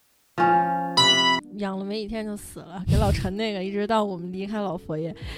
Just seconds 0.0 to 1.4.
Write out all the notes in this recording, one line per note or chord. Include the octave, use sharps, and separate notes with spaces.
F3 C#4
C3 B5